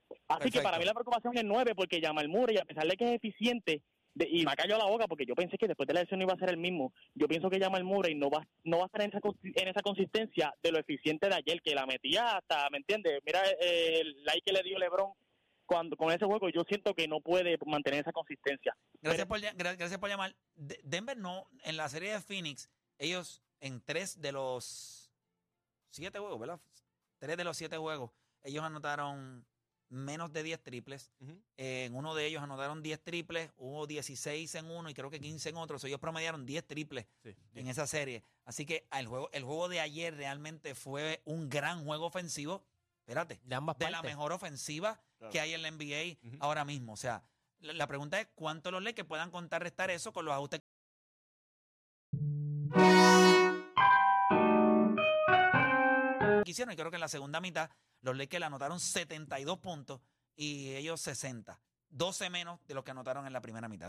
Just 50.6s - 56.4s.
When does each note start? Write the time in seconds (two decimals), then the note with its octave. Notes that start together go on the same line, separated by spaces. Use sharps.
52.13 D3
52.75 F#3 D#4 F#4 B4
53.78 G5 B5 C6
54.31 G3 A3 D#4 F#4
54.98 D#5
55.28 F#4 F#5
55.54 C4 C#4 C5 G5
56.21 G#3 G#4